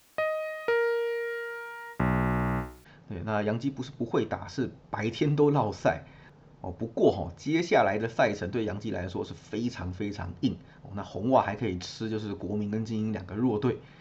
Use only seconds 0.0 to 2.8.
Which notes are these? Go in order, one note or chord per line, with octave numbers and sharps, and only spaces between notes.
D#5
A#4
B1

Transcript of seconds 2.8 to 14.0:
对，那杨基不是不会打，是白天都落赛。哦，不过哈，接下来的赛程对杨基来说是非常非常硬哦。那红袜还可以吃，就是国民跟精英两个弱队，